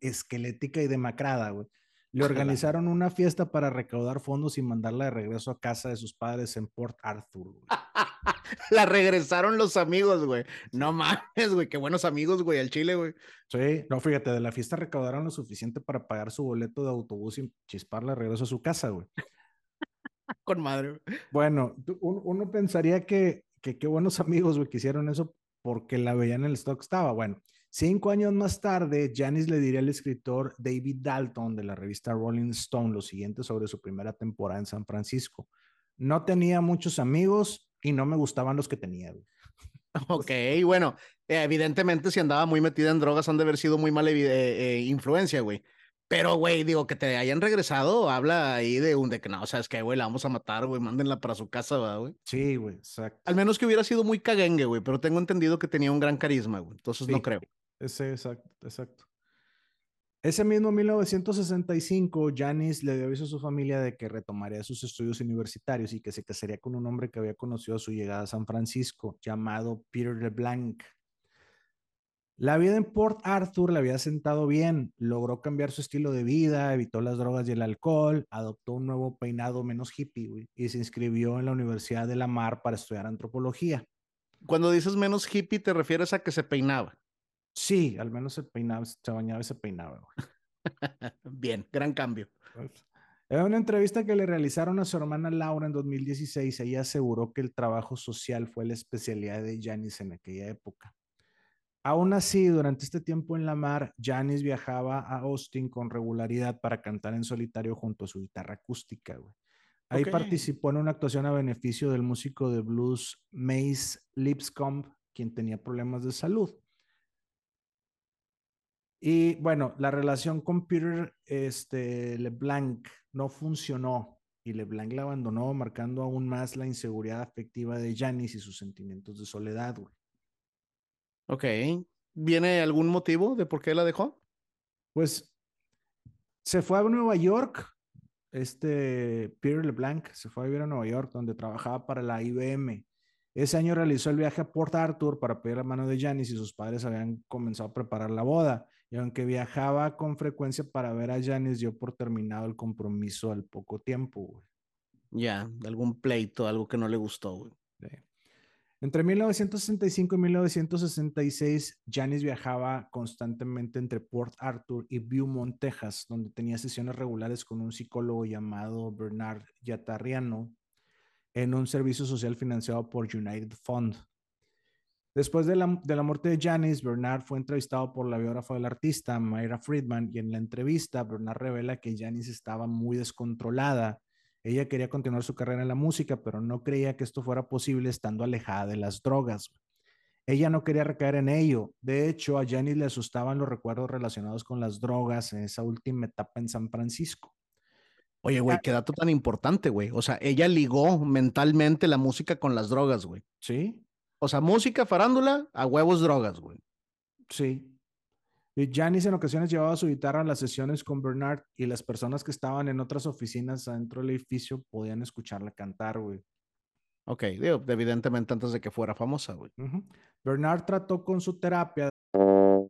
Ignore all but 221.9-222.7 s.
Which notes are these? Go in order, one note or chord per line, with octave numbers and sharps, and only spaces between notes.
G2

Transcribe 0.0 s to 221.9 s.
esquelética y demacrada, güey, le organizaron una fiesta para recaudar fondos y mandarla de regreso a casa de sus padres en Port Arthur. la regresaron los amigos, güey. No mames, güey. Qué buenos amigos, güey, al Chile, güey. Sí, no, fíjate, de la fiesta recaudaron lo suficiente para pagar su boleto de autobús y chisparla de regreso a su casa, güey. Con madre. Bueno, uno pensaría que, que qué buenos amigos, güey, que hicieron eso porque la veían en el stock estaba. Bueno, Cinco años más tarde, Janis le diría al escritor David Dalton de la revista Rolling Stone lo siguiente sobre su primera temporada en San Francisco. No tenía muchos amigos, y no me gustaban los que tenía. Ok, bueno, evidentemente si andaba muy metida en drogas han de haber sido muy mala eh, eh, influencia, güey. Pero, güey, digo, que te hayan regresado, habla ahí de un de que no, o sea, es que, güey, la vamos a matar, güey, mándenla para su casa, güey. Sí, güey, exacto. Al menos que hubiera sido muy caguengue, güey, pero tengo entendido que tenía un gran carisma, güey, entonces no creo. Ese, exacto, exacto. Ese mismo 1965, Janis le dio aviso a su familia de que retomaría sus estudios universitarios y que se casaría con un hombre que había conocido a su llegada a San Francisco, llamado Peter LeBlanc. La vida en Port Arthur le había sentado bien, logró cambiar su estilo de vida, evitó las drogas y el alcohol, adoptó un nuevo peinado menos hippie y se inscribió en la Universidad de la Mar para estudiar antropología. Cuando dices menos hippie, ¿te refieres a que se peinaba? Sí, al menos se peinaba, se bañaba y se peinaba. bien, gran cambio. Pues, en una entrevista que le realizaron a su hermana Laura en 2016, ella aseguró que el trabajo social fue la especialidad de Janis en aquella época. Aún así, durante este tiempo en la mar, Janis viajaba a Austin con regularidad para cantar en solitario junto a su guitarra acústica, Ahí participó en una actuación a beneficio del músico de blues Mace Lipscomb, quien tenía problemas de salud. Y bueno, la relación con Peter este, LeBlanc no funcionó y LeBlanc la abandonó, marcando aún más la inseguridad afectiva de Janis y sus sentimientos de soledad, güey. Ok. ¿Viene algún motivo de por qué la dejó? Pues se fue a Nueva York. Este Peter LeBlanc se fue a vivir a Nueva York, donde trabajaba para la IBM. Ese año realizó el viaje a Port Arthur para pedir la mano de Janis y sus padres habían comenzado a preparar la boda. Y aunque viajaba con frecuencia para ver a Janis, dio por terminado el compromiso al poco tiempo. Ya, algún pleito, algo que no le gustó. Güey. Entre 1965 y 1966, Janis viajaba constantemente entre Port Arthur y Beaumont, Texas, donde tenía sesiones regulares con un psicólogo llamado Bernard Yatarriano en un servicio social financiado por United Fund. Después de la, de la muerte de Janis, Bernard fue entrevistado por la biógrafa del artista, Mayra Friedman, y en la entrevista, Bernard revela que Janis estaba muy descontrolada ella quería continuar su carrera en la música, pero no creía que esto fuera posible estando alejada de las drogas. Ella no quería recaer en ello. De hecho, a Janis le asustaban los recuerdos relacionados con las drogas en esa última etapa en San Francisco. Oye, güey, qué dato tan importante, güey. O sea, ella ligó mentalmente la música con las drogas, güey. Sí. O sea, música, farándula, a huevos drogas, güey. Sí. Y Janice en ocasiones llevaba su guitarra a las sesiones con Bernard y las personas que estaban en otras oficinas adentro del edificio podían escucharla cantar, güey. Ok, digo, evidentemente antes de que fuera famosa, güey. Bernard trató con su terapia